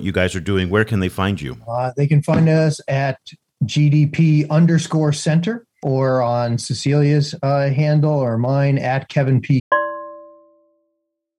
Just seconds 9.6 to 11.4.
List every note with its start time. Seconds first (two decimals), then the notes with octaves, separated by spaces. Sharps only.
9.72 E4 D5 C6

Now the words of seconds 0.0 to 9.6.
you guys are doing, where can they find you? Uh, they can find us at GDP underscore center or on Cecilia's uh, handle or mine at Kevin P.